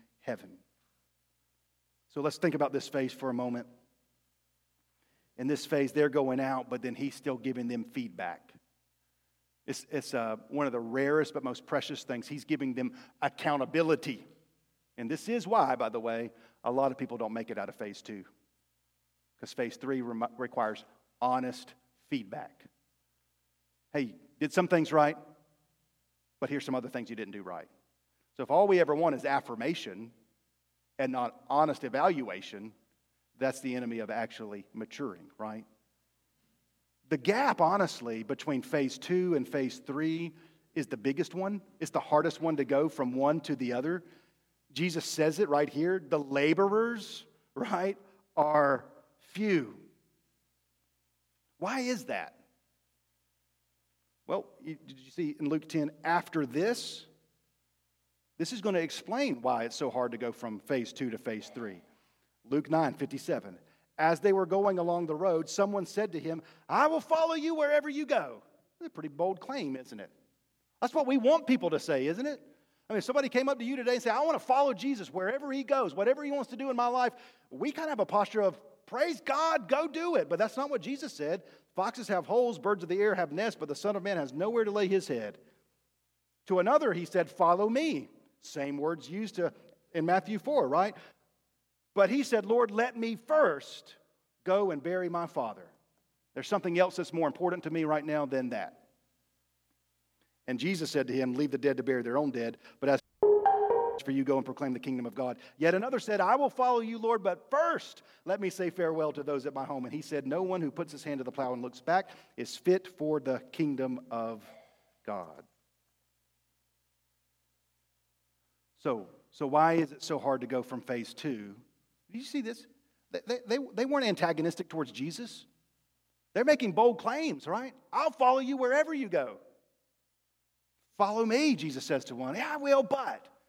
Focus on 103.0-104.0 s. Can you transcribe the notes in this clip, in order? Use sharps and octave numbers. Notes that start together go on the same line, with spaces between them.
G#4
G5
A#4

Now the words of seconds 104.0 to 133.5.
for you, go and proclaim the kingdom of God. Yet another said, I will follow you, Lord, but first let me say farewell to those at my home. And he said, No one who puts his hand to the plow and looks back is fit for the kingdom of God. So, so why is it so hard to go from phase two? Do you see this? They, they, they weren't antagonistic towards Jesus. They're making bold claims, right? I'll follow you wherever you go. Follow me, Jesus says to one. Yeah, I will, but